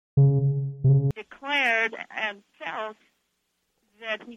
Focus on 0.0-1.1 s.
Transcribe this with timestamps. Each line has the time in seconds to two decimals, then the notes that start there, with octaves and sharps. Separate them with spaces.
0.17 C#3
0.84 C3
0.89 C#3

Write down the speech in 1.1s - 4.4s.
declared and felt that he